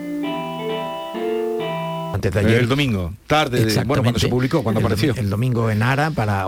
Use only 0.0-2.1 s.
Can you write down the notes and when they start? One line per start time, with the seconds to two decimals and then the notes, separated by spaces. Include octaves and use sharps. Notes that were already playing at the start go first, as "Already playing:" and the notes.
Already playing: F3 D4
0.23 E2 E4 G4
0.59 A4
0.69 G3 E4 G4
1.14 A#3 F4 A4
1.59 E3 E4 G4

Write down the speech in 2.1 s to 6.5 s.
antes de ayer. el domingo, tarde, de- bueno, cuando se publicó, cuando el, apareció. El domingo en Ara para,